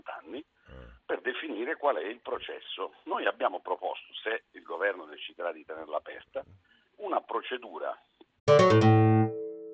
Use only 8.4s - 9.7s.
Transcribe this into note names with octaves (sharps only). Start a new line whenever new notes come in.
D3
F#3
A2
A2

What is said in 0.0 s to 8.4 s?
anni mm. per definire qual è il processo. Noi abbiamo proposto, se il governo deciderà di tenerla aperta, una procedura